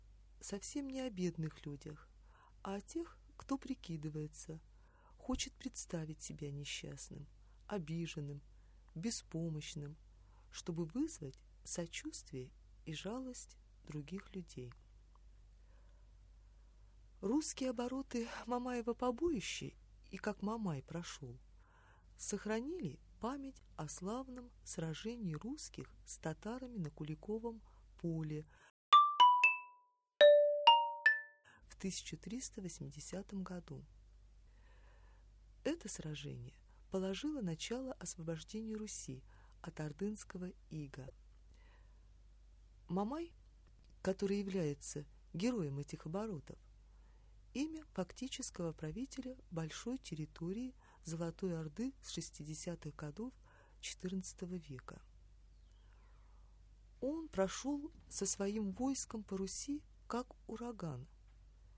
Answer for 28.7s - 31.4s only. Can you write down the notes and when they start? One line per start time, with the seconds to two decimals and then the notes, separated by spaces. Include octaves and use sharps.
28.93 D6
29.20 B5
29.44 E7
30.21 D5
30.67 A#5
31.06 A6